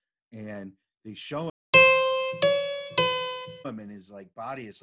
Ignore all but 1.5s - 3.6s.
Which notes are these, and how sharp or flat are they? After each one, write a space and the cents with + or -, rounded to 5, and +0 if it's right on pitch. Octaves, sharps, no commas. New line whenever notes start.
C5 +0
C#5 +35
B4 +45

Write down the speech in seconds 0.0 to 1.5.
and they show